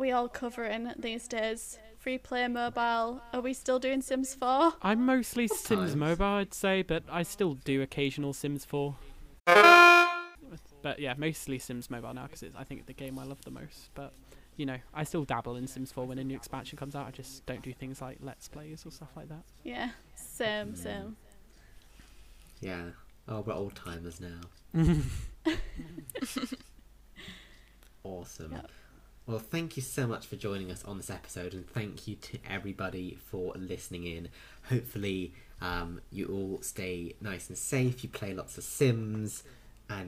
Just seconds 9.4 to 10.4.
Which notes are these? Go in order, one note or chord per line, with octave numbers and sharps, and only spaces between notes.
F3
G#3
F4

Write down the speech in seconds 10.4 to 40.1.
But yeah, mostly Sims Mobile now because I think it's the game I love the most. But you know, I still dabble in Sims 4 when a new expansion comes out. I just don't do things like Let's Plays or stuff like that. Yeah. Same, same. yeah. Oh, we're old timers now. Awesome. Yep. Well, thank you so much for joining us on this episode, and thank you to everybody for listening in. Hopefully, um, you all stay nice and safe. You play lots of Sims, and